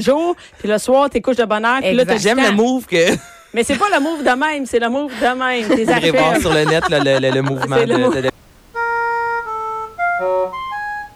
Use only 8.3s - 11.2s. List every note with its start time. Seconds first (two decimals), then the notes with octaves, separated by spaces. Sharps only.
8.75 A#4
9.46 A4
9.98 F5
10.19 F#3
10.53 C6
10.71 G#5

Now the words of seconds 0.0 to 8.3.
jour, puis le soir, t'es couches de bonheur, puis là, J'aime le move que Mais c'est pas le move de même, c'est le move de même. Vous irez voir sur le net là, le, le- le mouvement le de, de, de